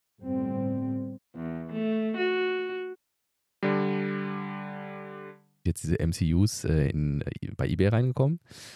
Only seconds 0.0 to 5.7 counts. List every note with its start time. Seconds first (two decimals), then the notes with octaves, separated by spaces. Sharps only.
0.23 G1 A2 G3 C4
1.35 E2
1.72 A3
2.17 F#4
3.63 D3 G3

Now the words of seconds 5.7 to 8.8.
jetzt diese MCUs äh, in, bei eBay reingekommen?